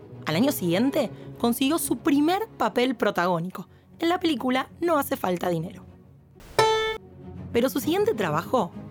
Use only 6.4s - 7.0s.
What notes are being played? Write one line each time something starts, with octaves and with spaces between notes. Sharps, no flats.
A4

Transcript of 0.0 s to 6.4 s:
Al año siguiente, consiguió su primer papel protagónico, en la película No hace falta dinero.